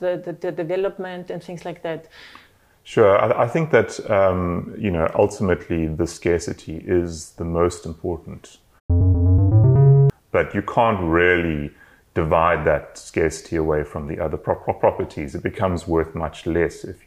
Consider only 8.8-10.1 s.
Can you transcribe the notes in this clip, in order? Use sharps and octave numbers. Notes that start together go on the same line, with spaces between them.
F2
F#2
F2
F#2
G2
A2
C3
C#3